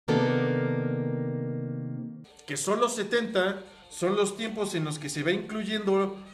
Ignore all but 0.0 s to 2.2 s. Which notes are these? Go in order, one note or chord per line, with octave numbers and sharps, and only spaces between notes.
C3 D#3 A#3 B3 D4 A4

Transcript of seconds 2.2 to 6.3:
que son los 70, son los tiempos en los que se va incluyendo